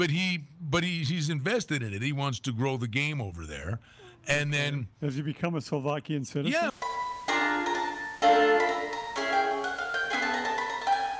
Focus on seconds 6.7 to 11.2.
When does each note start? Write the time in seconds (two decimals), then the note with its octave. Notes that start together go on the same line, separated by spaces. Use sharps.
6.82 B5
7.28 D4 F4 G#4 A#5
7.66 A#5
7.75 A5
8.22 A3 D4 F4 A4 A#5
8.60 B5
8.69 A#5
8.93 A#5
9.16 C#4 E4 G#4
9.33 G5
9.64 F#5
9.78 F5
9.94 G5
10.10 B3 E4 G#4 G#5
10.22 A5
10.34 A#5
10.45 A5
10.58 B5
10.70 A#5
10.81 A5
10.87 G5
10.92 G#5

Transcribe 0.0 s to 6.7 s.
but he but he, he's invested in it. He wants to grow the game over there, and then has he become a Slovakian citizen? yeah,